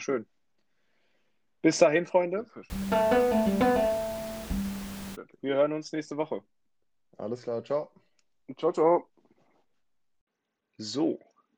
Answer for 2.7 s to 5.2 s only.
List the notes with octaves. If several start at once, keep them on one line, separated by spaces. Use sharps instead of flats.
G3
A3
B3
A3
G3
B3
A3
G3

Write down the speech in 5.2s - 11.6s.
Wir hören uns nächste Woche. Alles klar, ciao. Ciao, ciao. So,